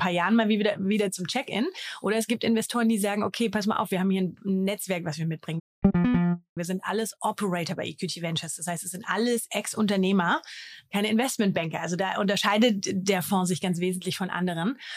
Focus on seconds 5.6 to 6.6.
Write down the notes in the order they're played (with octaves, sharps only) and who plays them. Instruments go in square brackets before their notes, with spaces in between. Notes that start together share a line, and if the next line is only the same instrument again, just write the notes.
[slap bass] G3
F3
B3
F3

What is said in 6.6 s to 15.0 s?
Wir sind alles Operator bei EQT Ventures. Das heißt, es sind alles Ex-Unternehmer, keine Investmentbanker. Also da unterscheidet der Fonds sich ganz wesentlich von anderen.